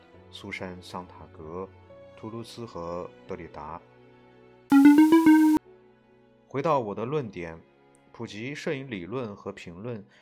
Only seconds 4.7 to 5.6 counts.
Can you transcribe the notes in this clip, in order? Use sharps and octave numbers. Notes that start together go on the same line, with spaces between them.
C#4
D4
D#4
E4
D#4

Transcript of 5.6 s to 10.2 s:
回到我的论点，普及摄影理论和评论，